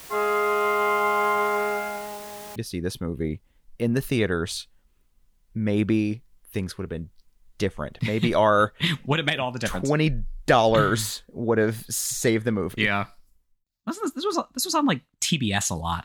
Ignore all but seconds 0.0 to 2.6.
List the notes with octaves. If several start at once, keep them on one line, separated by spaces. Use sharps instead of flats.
G#3 G#4 F5 C6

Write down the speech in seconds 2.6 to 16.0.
to see this movie in the theaters, maybe things would have been different. Maybe our Would have made all the difference. twenty dollars would have saved the movie. Yeah. This was, this was this was on like TBS a lot.